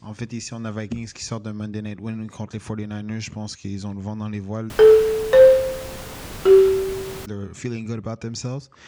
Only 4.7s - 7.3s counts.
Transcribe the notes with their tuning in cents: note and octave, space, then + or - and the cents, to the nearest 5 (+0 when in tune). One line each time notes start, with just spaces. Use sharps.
A4 -5
C5 +5
G4 -35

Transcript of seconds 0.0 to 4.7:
En fait, ici, on a Vikings qui sortent d'un Monday Night Win contre les 49ers. Je pense qu'ils ont le vent dans les voiles.